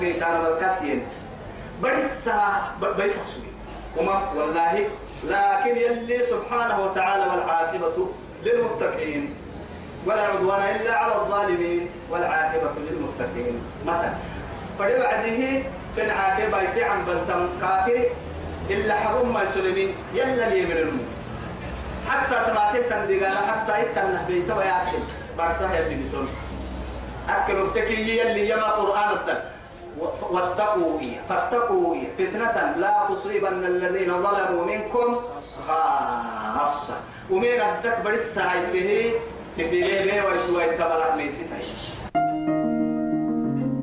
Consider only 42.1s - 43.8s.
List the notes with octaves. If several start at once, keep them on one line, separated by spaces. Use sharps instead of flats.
D#3 F5
D#4
D#3 D#5
A#3
D#3
D#4
D#3
A#3
C#3
C4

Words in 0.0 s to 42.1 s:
جيتانا والكاسين برسا بيسخسوي وما والله. لكن يلي سبحانه وتعالى والعاقبة للمتقين. ولا عدوان إلا على الظالمين. والعاقبة للمتقين. مثلا. فلبعده في العاقبة يتعم بلتم كافر إلا حرم ما يسلمين. يلا لي من المو حتى تماتي تندقانا حتى يتنه بيتا ويأكل. برساه يبني بسون أكل التكي يلي يما قرآن الدل واتقوا فاتقوا فتنة لا تصيبن الذين ظلموا منكم خاصة. ومن التكبر الساعة في ليه ويتوى يتبلع ميسيتا